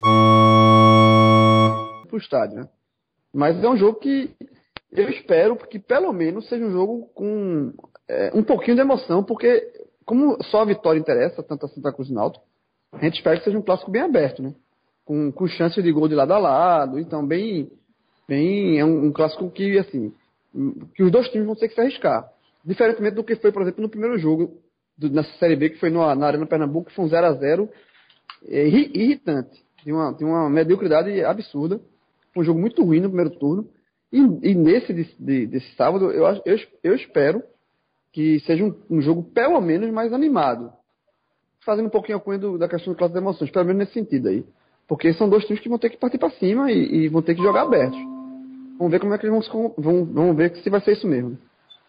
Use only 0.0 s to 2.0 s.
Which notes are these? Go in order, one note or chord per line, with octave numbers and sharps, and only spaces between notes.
A2 C#6